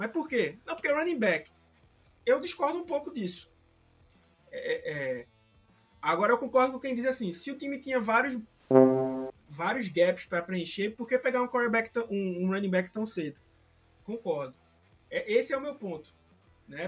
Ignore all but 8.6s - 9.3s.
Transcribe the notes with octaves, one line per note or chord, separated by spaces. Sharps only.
C3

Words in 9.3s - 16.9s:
vários gaps para preencher, por que pegar um, quarterback um, um running back tão cedo? Concordo. É, esse é o meu ponto. Né?